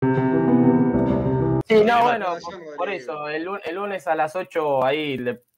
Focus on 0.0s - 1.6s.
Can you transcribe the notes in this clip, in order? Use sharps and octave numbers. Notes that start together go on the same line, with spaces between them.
C3
C3
E3
B3
C3
C3
C2
C2
C3
E3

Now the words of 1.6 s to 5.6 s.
Sí, no, bueno, por, eso, el, lu- el lunes a las 8 ahí le